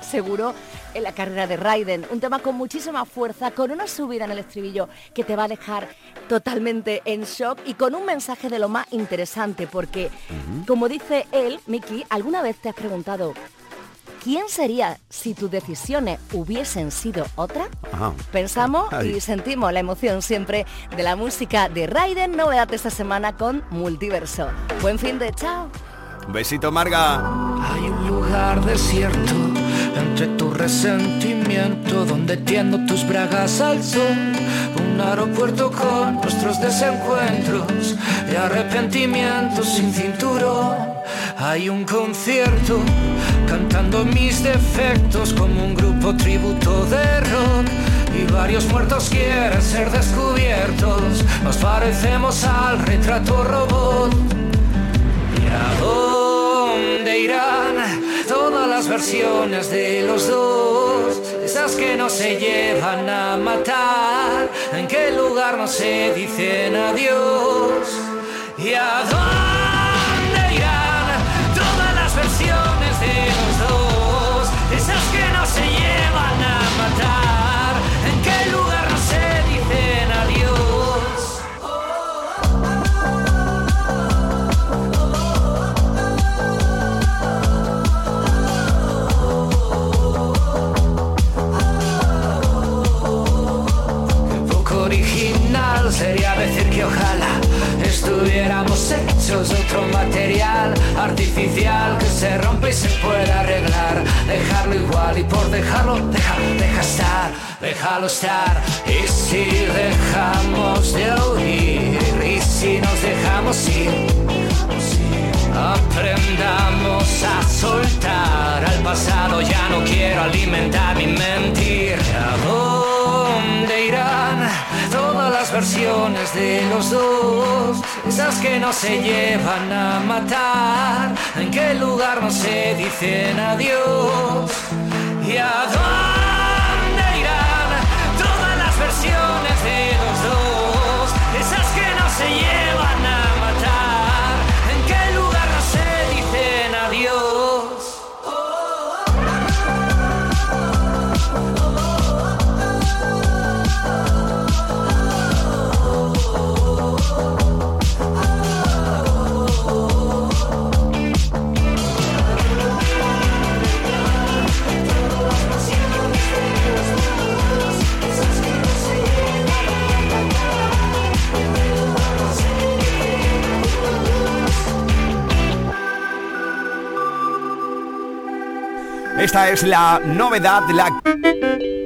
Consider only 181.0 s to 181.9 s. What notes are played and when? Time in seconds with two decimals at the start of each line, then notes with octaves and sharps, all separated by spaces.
181.06 D4 D#4
181.23 E4 G4 B4
181.42 C4 D4
181.60 G4 B4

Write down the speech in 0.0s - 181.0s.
seguro, en la carrera de Raiden. Un tema con muchísima fuerza, con una subida en el estribillo que te va a dejar totalmente en shock y con un mensaje de lo más interesante, porque, como dice él, Miki, ¿alguna vez te has preguntado quién sería si tus decisiones hubiesen sido otra? Ajá. Pensamos Ay. y sentimos la emoción siempre de la música de Raiden, novedad esta semana con Multiverso. Buen fin de chao. Besito, Marga. Hay un lugar desierto entre tu resentimiento donde tiendo tus bragas al sol. Un aeropuerto con nuestros desencuentros y arrepentimientos sin cinturón. Hay un concierto cantando mis defectos como un grupo tributo de rock. Y varios muertos quieren ser descubiertos. Nos parecemos al retrato robot. ¿Y a dónde irán todas las versiones de los dos? Esas que no se llevan a matar, en qué lugar no se dicen adiós. ¿Y artificial que se rompe y se puede arreglar. Dejarlo igual y por dejarlo, deja, deja estar, déjalo estar. Y si dejamos de oír y si nos dejamos ir. Aprendamos a soltar al pasado, ya no quiero alimentar mi mentir. De los dos? Esas que no se llevan a matar, en qué lugar no se dicen adiós. ¿Y a dónde irán todas las versiones de los dos? Esas que no se llevan Esta es la novedad, la